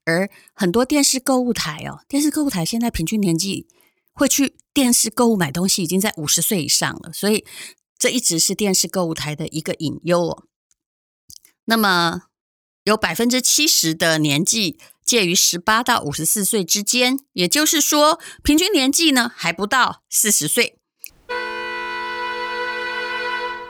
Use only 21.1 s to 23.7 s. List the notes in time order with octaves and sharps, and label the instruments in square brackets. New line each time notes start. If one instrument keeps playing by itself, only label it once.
[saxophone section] A3 F4 B4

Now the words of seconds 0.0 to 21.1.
而很多电视购物台哦，电视购物台现在平均年纪。会去电视购物买东西，已经在五十岁以上了，所以这一直是电视购物台的一个隐忧哦。那么有百分之七十的年纪介于十八到五十四岁之间，也就是说，平均年纪呢还不到四十岁。